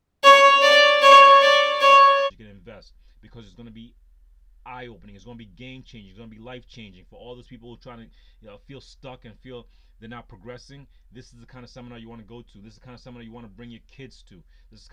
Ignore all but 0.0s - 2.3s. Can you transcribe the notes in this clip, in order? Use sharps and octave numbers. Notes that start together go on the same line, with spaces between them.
C#5
D5
C#5
D5
C#5